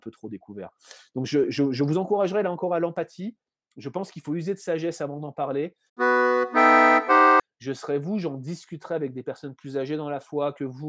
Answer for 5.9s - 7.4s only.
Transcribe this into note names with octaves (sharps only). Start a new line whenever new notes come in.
B3 F#4 B4
B3 D#4 A4 E5 G5
D#4 G4 C5 F#5